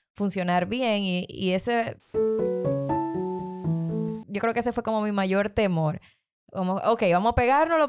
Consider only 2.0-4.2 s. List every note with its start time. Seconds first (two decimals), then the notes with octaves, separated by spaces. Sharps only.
2.14 A3 A4
2.39 F#3 B4
2.64 C#3 C#5
2.89 E4 A5
3.14 F#3
3.39 F#3
3.64 E3
3.89 A3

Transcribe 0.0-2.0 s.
funcionar bien. Y, y ese,